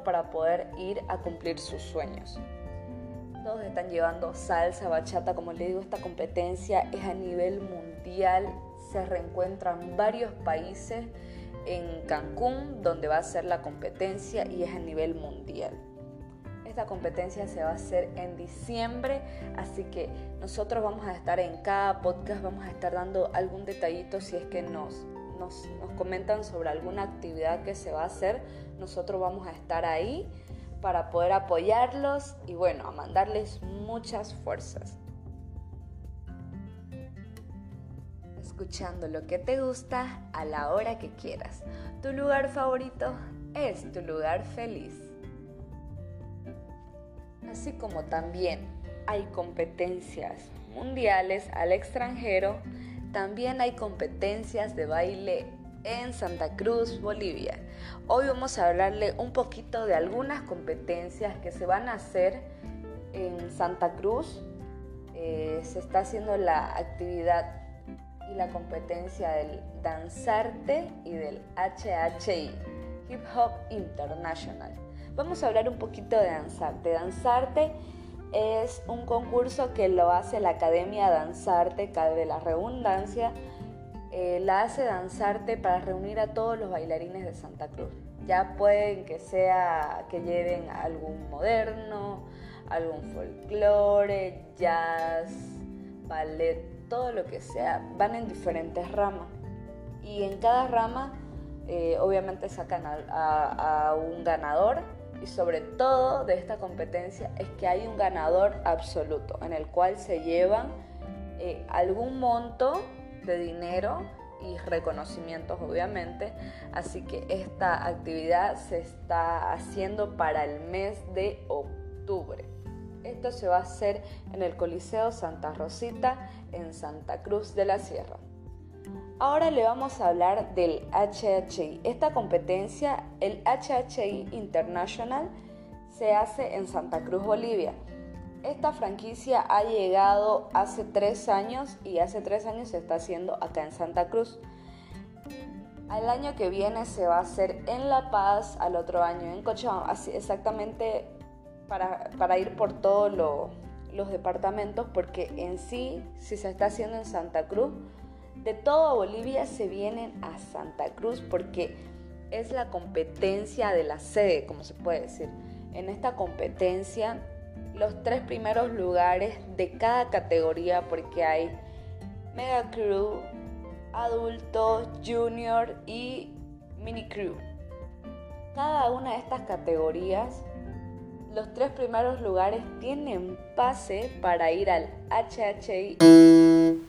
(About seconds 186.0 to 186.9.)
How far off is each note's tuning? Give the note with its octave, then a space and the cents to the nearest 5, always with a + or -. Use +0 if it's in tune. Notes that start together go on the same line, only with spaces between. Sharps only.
E3 -5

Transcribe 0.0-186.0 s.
para poder ir a cumplir sus sueños. Todos están llevando salsa, bachata, como le digo, esta competencia es a nivel mundial, se reencuentran varios países en Cancún, donde va a ser la competencia y es a nivel mundial. Esta competencia se va a hacer en diciembre, así que nosotros vamos a estar en cada podcast, vamos a estar dando algún detallito si es que nos, nos, nos comentan sobre alguna actividad que se va a hacer. Nosotros vamos a estar ahí para poder apoyarlos y bueno, a mandarles muchas fuerzas. Escuchando lo que te gusta a la hora que quieras. Tu lugar favorito es tu lugar feliz. Así como también hay competencias mundiales al extranjero, también hay competencias de baile en Santa Cruz, Bolivia. Hoy vamos a hablarle un poquito de algunas competencias que se van a hacer en Santa Cruz. Eh, se está haciendo la actividad y la competencia del Danzarte y del HHI, Hip Hop International. Vamos a hablar un poquito de Danzarte. Danzarte es un concurso que lo hace la Academia Danzarte, de la redundancia, eh, la hace Danzarte para reunir a todos los bailarines de Santa Cruz. Ya pueden que sea que lleven algún moderno, algún folclore, jazz, ballet todo lo que sea, van en diferentes ramas. Y en cada rama, eh, obviamente sacan a, un ganador y sobre todo de esta competencia es que hay un ganador absoluto en el cual se llevan eh, algún monto de dinero y reconocimientos obviamente. Así que esta actividad se está haciendo para el mes de octubre. Esto se va a hacer en el Coliseo Santa Rosita en Santa Cruz de la Sierra. Ahora le vamos a hablar del HHI. Esta competencia, el HHI International, se hace en Santa Cruz, Bolivia. Esta franquicia ha llegado hace tres años y hace tres años se está haciendo acá en Santa Cruz. Al año que viene se va a hacer en La Paz, al otro año en Cochabamba, exactamente para, ir por todos los departamentos, porque en sí, si se está haciendo en Santa Cruz, de toda Bolivia se vienen a Santa Cruz porque es la competencia de la sede, como se puede decir. En esta competencia los tres primeros lugares de cada categoría porque hay Mega Crew, Adulto, Junior y Mini Crew. Cada una de estas categorías, los tres primeros lugares tienen pase para ir al HHI